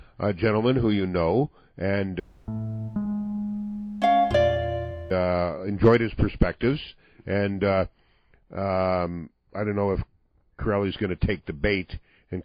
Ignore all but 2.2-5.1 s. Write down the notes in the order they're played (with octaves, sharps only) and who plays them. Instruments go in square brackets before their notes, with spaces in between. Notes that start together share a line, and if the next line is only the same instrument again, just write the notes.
[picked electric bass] A2
G#3
[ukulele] C#4 F5
[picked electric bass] E2 A#2 [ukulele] F4 D5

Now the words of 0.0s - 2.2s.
uh, gentleman who you know and